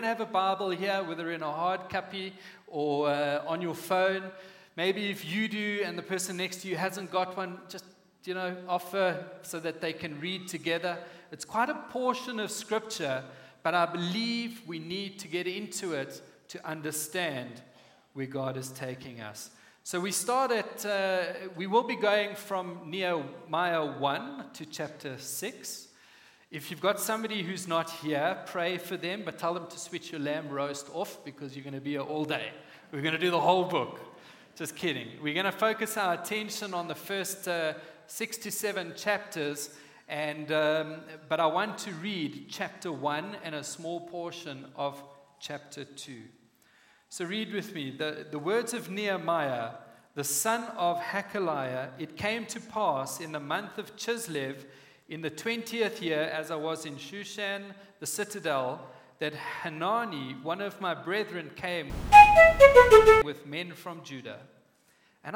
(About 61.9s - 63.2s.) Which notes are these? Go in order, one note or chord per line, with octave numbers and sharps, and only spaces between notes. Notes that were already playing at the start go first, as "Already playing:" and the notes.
G#5
E5
C#5
B4
A4
A4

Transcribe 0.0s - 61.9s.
have a Bible here, whether in a hard copy or uh, on your phone, maybe if you do and the person next to you hasn't got one, just you know, offer so that they can read together. It's quite a portion of Scripture, but I believe we need to get into it to understand where God is taking us. So we start at, uh, we will be going from Nehemiah 1 to chapter 6. If you've got somebody who's not here, pray for them, but tell them to switch your lamb roast off because you're going to be here all day. We're going to do the whole book. Just kidding. We're going to focus our attention on the first uh, six to seven chapters, and, um, but I want to read chapter one and a small portion of chapter two. So read with me the, the words of Nehemiah, the son of Hachaliah. It came to pass in the month of Chislev in the 20th year, as I was in Shushan, the citadel, that Hanani, one of my brethren, came